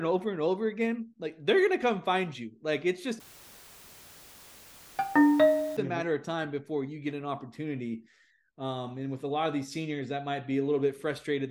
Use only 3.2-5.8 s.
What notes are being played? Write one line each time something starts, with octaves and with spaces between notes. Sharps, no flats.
G5
D4
D#5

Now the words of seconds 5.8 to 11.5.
a mm-hmm. matter of time before you get an opportunity um, and with a lot of these seniors that might be a little bit frustrated